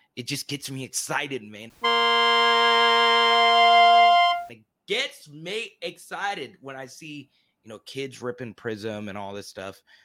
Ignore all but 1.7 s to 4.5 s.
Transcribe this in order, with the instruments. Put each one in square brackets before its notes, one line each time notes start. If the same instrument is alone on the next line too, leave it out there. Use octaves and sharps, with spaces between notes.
[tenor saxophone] A#3 [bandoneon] C6
[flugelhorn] F5